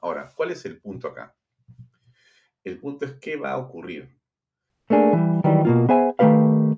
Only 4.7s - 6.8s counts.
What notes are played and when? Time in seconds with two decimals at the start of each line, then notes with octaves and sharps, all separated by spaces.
4.90 A3 A#3 D4 G#4
5.13 E3 G3
5.44 D#3 E3 F#3 G3
5.65 B2 A#3 F4
5.89 B3 G#4 C5 E5 G#5
6.19 D#3 A3 C4 G4 B4 F5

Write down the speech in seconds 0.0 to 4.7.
Ahora, ¿cuál es el punto acá? El punto es qué va a ocurrir.